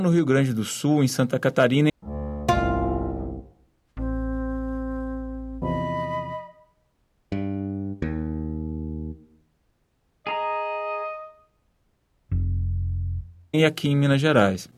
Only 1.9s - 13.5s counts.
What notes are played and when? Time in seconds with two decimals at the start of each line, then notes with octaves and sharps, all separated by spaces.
2.03 D2
2.49 G1 C2 F4
3.97 A1 C4
5.62 E2 C3 F3 D#5 B5
7.32 G2
8.02 D#2
10.27 G#4 D#5 A#5
12.31 F1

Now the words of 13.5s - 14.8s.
e aqui em Minas Gerais.